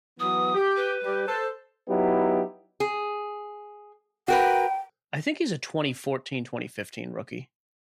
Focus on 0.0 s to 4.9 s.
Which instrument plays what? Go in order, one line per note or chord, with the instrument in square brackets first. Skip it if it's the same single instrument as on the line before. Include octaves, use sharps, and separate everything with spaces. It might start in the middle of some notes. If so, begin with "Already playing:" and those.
[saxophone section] E3 F#3 B3 [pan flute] D#6
[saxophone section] G4
[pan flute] B4
[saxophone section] G3 G4
A4 C5
[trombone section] F#3 B3 D#4 E4 G4
[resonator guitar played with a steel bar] G#4
[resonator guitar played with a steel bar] F#4 A#4 B4 [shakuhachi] G5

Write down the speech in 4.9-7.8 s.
I think he's a 2014, 2015 rookie.